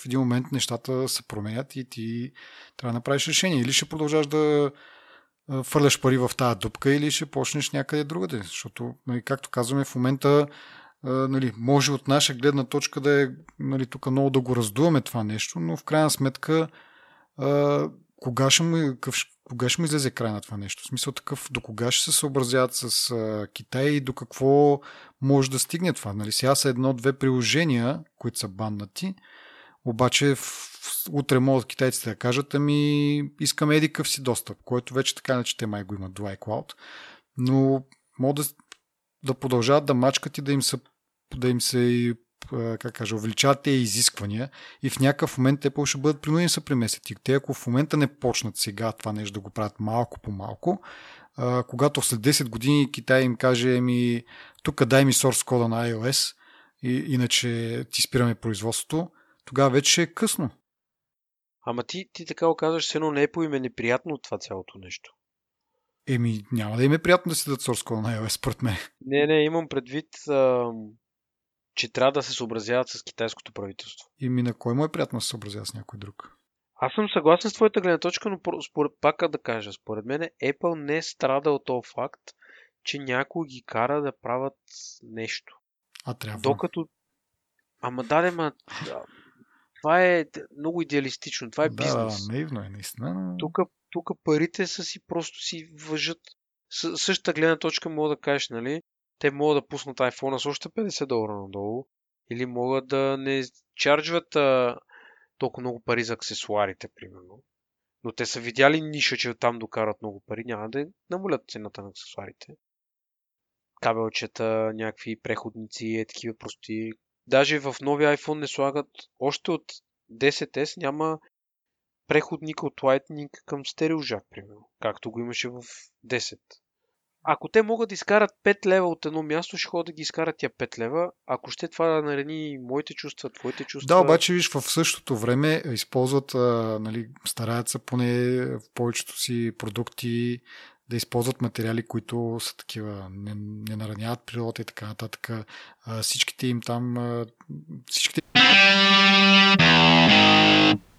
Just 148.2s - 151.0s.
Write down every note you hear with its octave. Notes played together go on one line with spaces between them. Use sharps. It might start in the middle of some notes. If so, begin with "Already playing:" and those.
B3 C4
G3
E2
G#2 D#3